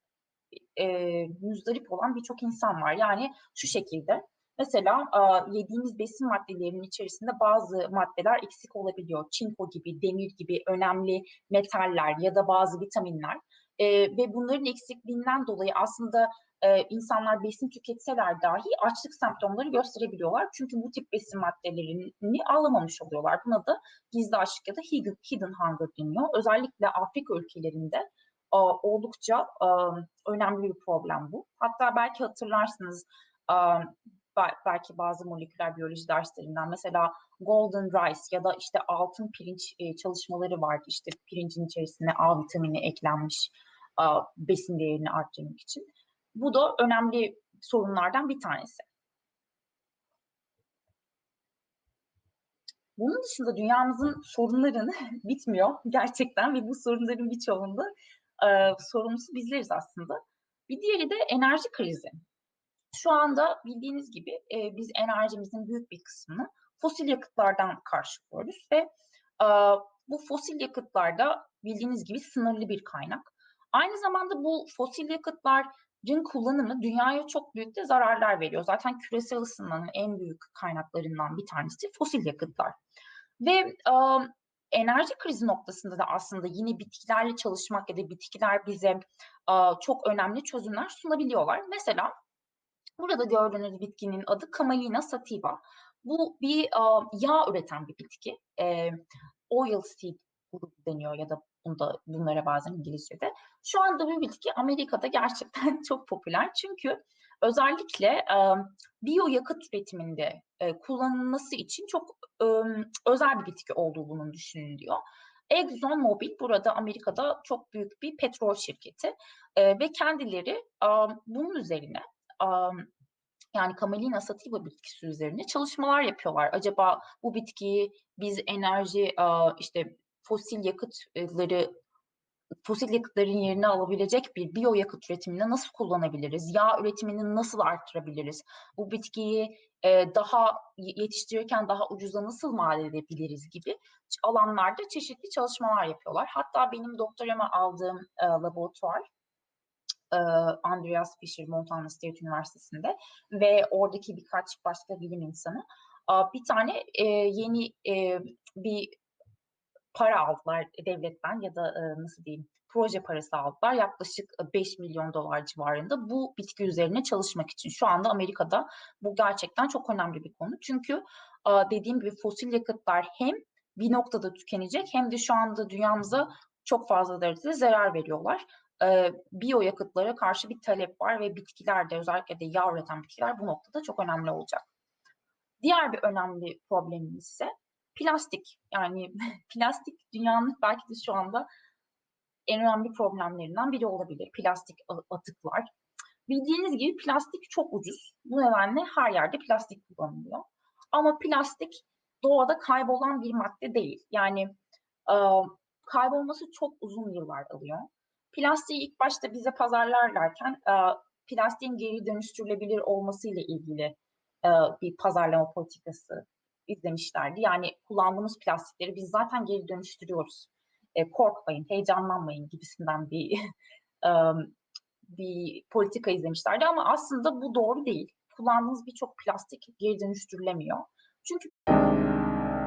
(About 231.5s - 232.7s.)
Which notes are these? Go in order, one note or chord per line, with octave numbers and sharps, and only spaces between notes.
C2 C3 D#3 G#3 D4 D#5 G5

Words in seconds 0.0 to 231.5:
e, müzdarip olan birçok insan var. Yani şu şekilde mesela e, yediğimiz besin maddelerinin içerisinde bazı maddeler eksik olabiliyor. Çinko gibi, demir gibi önemli metaller ya da bazı vitaminler. E, ve bunların eksikliğinden dolayı aslında e, insanlar besin tüketseler dahi açlık semptomları gösterebiliyorlar. Çünkü bu tip besin maddelerini alamamış oluyorlar. Buna da gizli açlık ya da hidden, hunger deniyor. Özellikle Afrika ülkelerinde oldukça önemli bir problem bu. Hatta belki hatırlarsınız belki bazı moleküler biyoloji derslerinden mesela golden rice ya da işte altın pirinç e, çalışmaları vardı. İşte pirincin içerisine A vitamini eklenmiş besin değerini arttırmak için. Bu da önemli sorunlardan bir tanesi. Bunun dışında dünyamızın sorunları bitmiyor gerçekten ve bu sorunların birçoğunda e, sorumlusu bizleriz aslında. Bir diğeri de enerji krizi. Şu anda bildiğiniz gibi e, biz enerjimizin büyük bir kısmını fosil yakıtlardan karşılıyoruz ve e, bu fosil yakıtlarda bildiğiniz gibi sınırlı bir kaynak. Aynı zamanda bu fosil yakıtların kullanımı dünyaya çok büyük de zararlar veriyor. Zaten küresel ısınmanın en büyük kaynaklarından bir tanesi fosil yakıtlar. Ve e, enerji krizi noktasında da aslında yine bitkilerle çalışmak ya da bitkiler bize çok önemli çözümler sunabiliyorlar. Mesela burada gördüğünüz bitkinin adı Camelina sativa. Bu bir yağ üreten bir bitki. Oil seed deniyor ya da bunda, bunlara bazen İngilizce'de. Şu anda bu bitki Amerika'da gerçekten çok popüler. Çünkü özellikle e, biyo yakıt üretiminde e, kullanılması için çok e, özel bir bitki olduğu bunun düşünülüyor. Exxon Mobil burada Amerika'da çok büyük bir petrol şirketi e, ve kendileri e, bunun üzerine e, yani Camelina sativa bitkisi üzerine çalışmalar yapıyorlar. Acaba bu bitkiyi biz enerji e, işte fosil yakıtları fosil yakıtların yerini alabilecek bir biyo yakıt üretiminde nasıl kullanabiliriz? Yağ üretimini nasıl arttırabiliriz? Bu bitkiyi e, daha yetiştirirken daha ucuza nasıl mal edebiliriz gibi alanlarda çeşitli çalışmalar yapıyorlar. Hatta benim doktorama aldığım e, laboratuvar e, Andreas Fischer Montana State Üniversitesi'nde ve oradaki birkaç başka bilim insanı bir tane e, yeni e, bir para aldılar devletten ya da e, nasıl diyeyim proje parası aldılar. Yaklaşık 5 milyon dolar civarında bu bitki üzerine çalışmak için. Şu anda Amerika'da bu gerçekten çok önemli bir konu. Çünkü e, dediğim gibi fosil yakıtlar hem bir noktada tükenecek hem de şu anda dünyamıza çok fazla derecede zarar veriyorlar. E, biyo yakıtlara karşı bir talep var ve bitkilerde özellikle de yağ bitkiler bu noktada çok önemli olacak. Diğer bir önemli problemimiz ise plastik. Yani plastik dünyanın belki de şu anda en önemli problemlerinden biri olabilir. Plastik atıklar. Bildiğiniz gibi plastik çok ucuz. Bu nedenle her yerde plastik kullanılıyor. Ama plastik doğada kaybolan bir madde değil. Yani e, kaybolması çok uzun yıllar alıyor. Plastiği ilk başta bize pazarlarlarken e, plastiğin geri dönüştürülebilir olmasıyla ilgili e, bir pazarlama politikası izlemişlerdi. Yani kullandığımız plastikleri biz zaten geri dönüştürüyoruz. E, korkmayın, heyecanlanmayın gibisinden bir e, bir politika izlemişlerdi ama aslında bu doğru değil. Kullandığınız birçok plastik geri dönüştürülemiyor. Çünkü